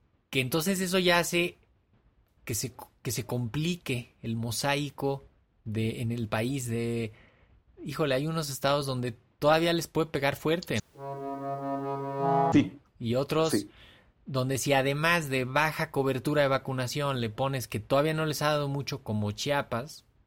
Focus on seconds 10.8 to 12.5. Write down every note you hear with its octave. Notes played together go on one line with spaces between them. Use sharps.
C#3
C#3
C#3
C#3
C#3
C#3
E3